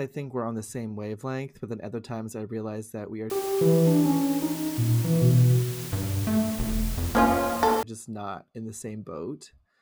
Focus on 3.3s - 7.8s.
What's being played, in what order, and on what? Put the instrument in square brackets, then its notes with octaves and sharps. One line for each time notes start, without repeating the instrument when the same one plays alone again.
[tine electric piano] G4
E3
D4
C#4
D#4
A#2
E3
B2
[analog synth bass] G2
A3
E1
F2
[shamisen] F3 C#4 F4 [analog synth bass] A#3
[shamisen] A4